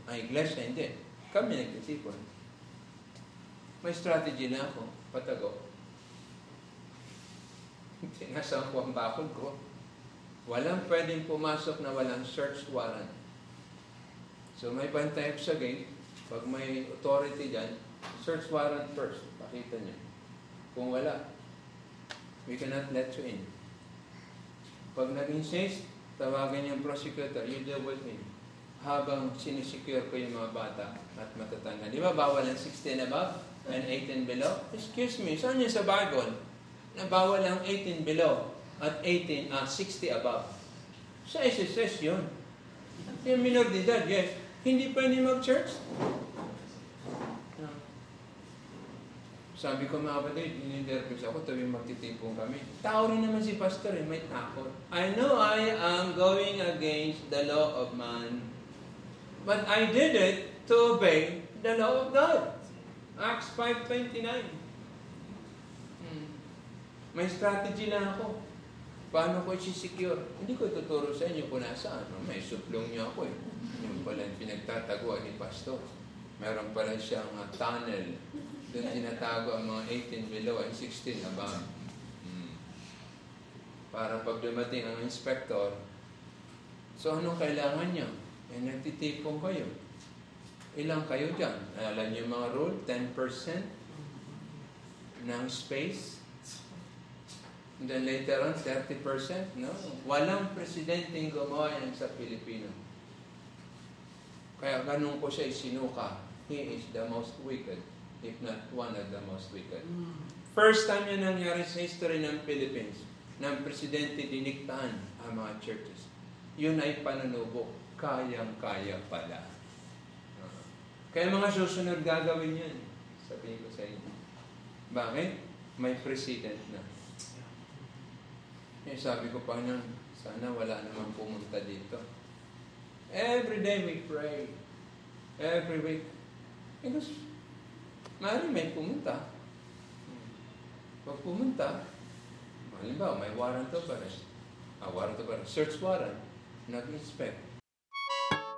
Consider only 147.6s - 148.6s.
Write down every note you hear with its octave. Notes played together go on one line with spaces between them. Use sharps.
C#6
C#5 B5
A4 C#5